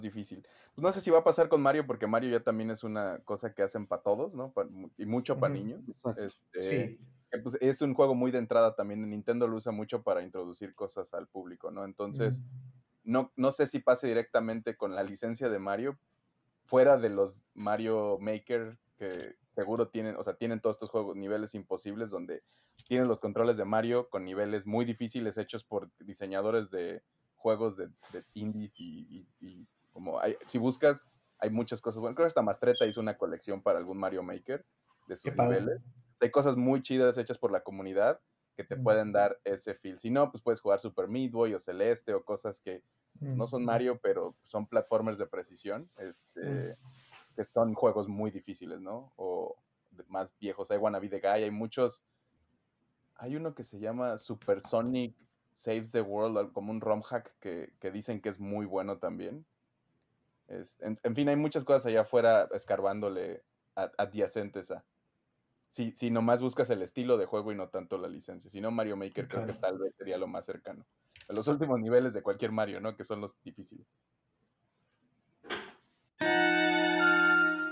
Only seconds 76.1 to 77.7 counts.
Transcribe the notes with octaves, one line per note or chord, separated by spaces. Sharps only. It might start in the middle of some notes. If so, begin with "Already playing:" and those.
F3 D#4 F#5 A5
F6